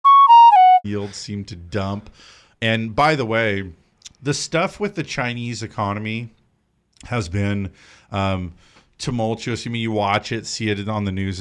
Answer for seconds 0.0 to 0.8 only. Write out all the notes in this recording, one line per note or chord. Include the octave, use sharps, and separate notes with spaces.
C#6
A#5
G#5
F#5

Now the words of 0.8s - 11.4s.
yields seem to dump. And by the way, the stuff with the Chinese economy has been um, tumultuous. I mean, you watch it, see it on the news.